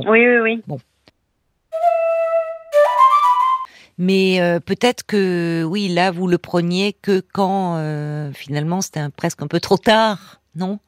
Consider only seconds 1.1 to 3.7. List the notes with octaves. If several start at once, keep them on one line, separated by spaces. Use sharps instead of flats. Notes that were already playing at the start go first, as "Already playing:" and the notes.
E5
F5
E5
D5
B5
C6
D6
B5
C6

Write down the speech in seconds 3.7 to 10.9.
Mais euh, peut-être que oui, là vous le preniez que quand euh, finalement c'était presque un peu trop tard, non?